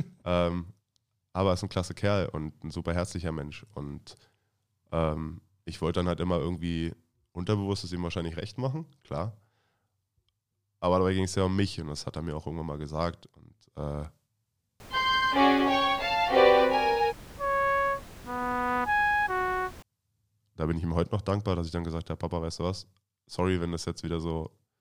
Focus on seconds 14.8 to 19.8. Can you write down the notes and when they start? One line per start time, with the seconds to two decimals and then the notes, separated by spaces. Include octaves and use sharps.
14.93 C6 G6
15.36 C#4 F#4 G#4 D5
15.67 C#5 G5 C#6
15.99 F5 A5
16.30 C4 F#4 G4 B4 D5
16.71 A#4 G#5
17.41 C#5
18.27 B3
18.87 G#5
19.29 F#4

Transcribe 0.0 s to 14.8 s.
ähm, aber ist ein klasse Kerl und ein super herzlicher Mensch. Und ähm, ich wollte dann halt immer irgendwie unterbewusst es ihm wahrscheinlich recht machen, klar. Aber dabei ging es ja um mich und das hat er mir auch irgendwann mal gesagt. Und äh,